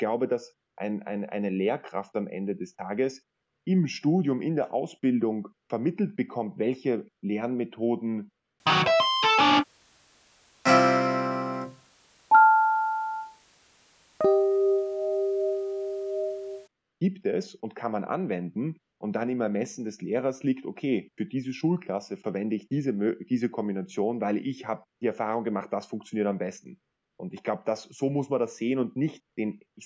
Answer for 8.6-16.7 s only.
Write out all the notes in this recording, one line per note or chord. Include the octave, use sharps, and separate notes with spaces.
D#3 F#3
E5
C6
A4
C#4 D4
C3 G3 E4 F4
A5 F6
G4 D#5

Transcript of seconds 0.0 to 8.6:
glaube, dass ein, ein, eine Lehrkraft am Ende des Tages im Studium, in der Ausbildung vermittelt bekommt, welche Lernmethoden